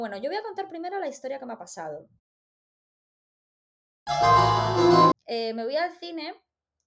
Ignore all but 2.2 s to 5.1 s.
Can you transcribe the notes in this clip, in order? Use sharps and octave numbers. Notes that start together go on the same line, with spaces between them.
D5 E5 F5 G#5
A1 A#3 G5 C6 D#6
F#4 D5 G#5 A#5 B5
A3
E3 F3 C4 E4
D#3 C4 F#4 F#5 C6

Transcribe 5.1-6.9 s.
Eh, me voy al cine